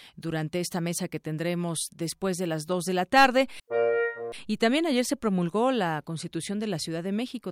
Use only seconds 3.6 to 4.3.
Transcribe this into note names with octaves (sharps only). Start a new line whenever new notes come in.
A#2 A#4
A#2